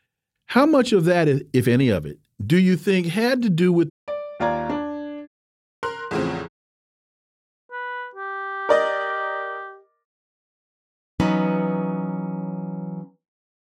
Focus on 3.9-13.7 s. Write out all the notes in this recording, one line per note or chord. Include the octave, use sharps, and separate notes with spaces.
D5
D#2 F4 D5 A#5 G#6
D4
A#4 C6 F#6
E2 A2 C#3 F3 C4
B4
G4
A#4 D5 D#5
E3 F#3 B3 C#4 D#4 B4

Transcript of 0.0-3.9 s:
how much of that, if any of it, do you think had to do with